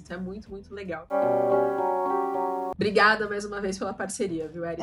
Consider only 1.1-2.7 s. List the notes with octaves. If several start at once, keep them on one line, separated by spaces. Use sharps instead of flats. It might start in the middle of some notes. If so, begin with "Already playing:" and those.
Already playing: G3 C#4
B2
G3 C#4
F#3
C#4 G4
F#3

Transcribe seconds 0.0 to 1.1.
Então é muito, muito legal.